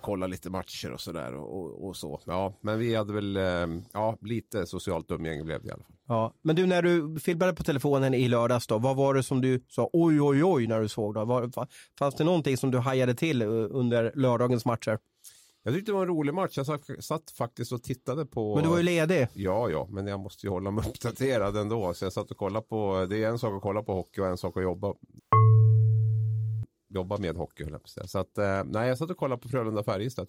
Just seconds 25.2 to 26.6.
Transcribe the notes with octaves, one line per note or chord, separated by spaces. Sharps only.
A2